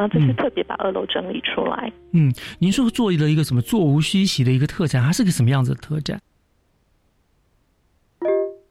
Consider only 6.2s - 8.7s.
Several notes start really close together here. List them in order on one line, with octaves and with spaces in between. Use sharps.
F4 D#5 G4